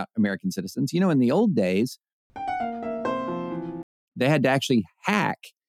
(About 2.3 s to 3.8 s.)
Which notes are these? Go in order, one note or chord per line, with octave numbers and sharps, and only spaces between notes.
G5
F#5
A#3 F5
A#3 E5
C3 C5
F3
E3